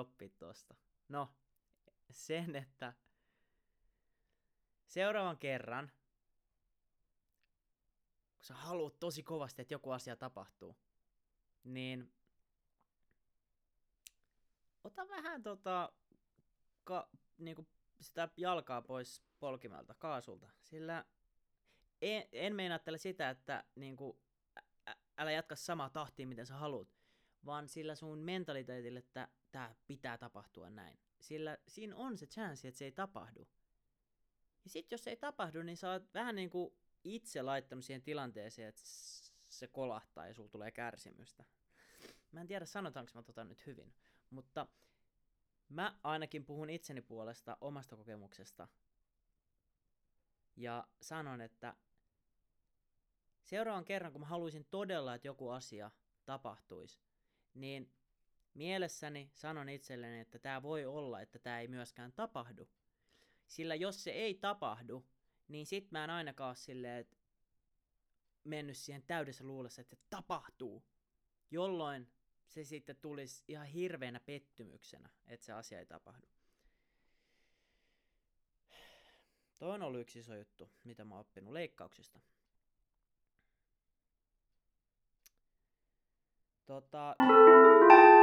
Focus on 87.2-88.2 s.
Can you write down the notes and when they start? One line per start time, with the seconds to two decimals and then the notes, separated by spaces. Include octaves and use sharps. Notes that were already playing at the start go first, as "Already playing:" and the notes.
Already playing: C4 A5 B5
87.29 A4
87.47 E4
87.64 G#4
87.82 F4
87.90 G5 A5
87.98 G#4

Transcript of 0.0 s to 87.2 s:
oppia tosta? No, sen, että seuraavan kerran, kun sä haluat tosi kovasti, että joku asia tapahtuu, niin ota vähän tota, ka, niinku sitä jalkaa pois polkimelta, kaasulta, sillä en, en meinaattele sitä, että niinku, ä, älä jatka samaa tahtia, miten sä haluat, vaan sillä sun mentaliteetille, että tämä pitää tapahtua näin. Sillä siinä on se chanssi, että se ei tapahdu. Ja sitten jos ei tapahdu, niin sä oot vähän niin kuin itse laittanut siihen tilanteeseen, että se kolahtaa ja sulla tulee kärsimystä. Mä en tiedä, sanotaanko mä tota nyt hyvin, mutta mä ainakin puhun itseni puolesta omasta kokemuksesta. Ja sanon, että seuraavan kerran, kun mä haluaisin todella, että joku asia tapahtuisi, niin mielessäni sanon itselleni, että tämä voi olla, että tämä ei myöskään tapahdu. Sillä jos se ei tapahdu, niin sit mä en ainakaan silleen, että mennyt siihen täydessä luulossa, että se tapahtuu. Jolloin se sitten tulisi ihan hirveänä pettymyksenä, että se asia ei tapahdu. Toi on ollut yksi iso juttu, mitä mä oon oppinut leikkauksista. Tota,